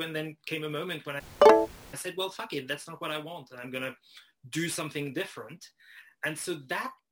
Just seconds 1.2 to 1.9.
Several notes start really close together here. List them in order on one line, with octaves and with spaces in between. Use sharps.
D5 A4 E4